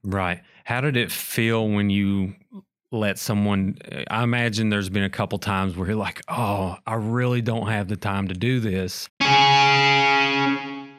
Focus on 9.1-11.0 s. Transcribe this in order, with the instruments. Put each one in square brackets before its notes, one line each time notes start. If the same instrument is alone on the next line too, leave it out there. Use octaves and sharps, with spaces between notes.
[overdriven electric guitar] C#4 G#4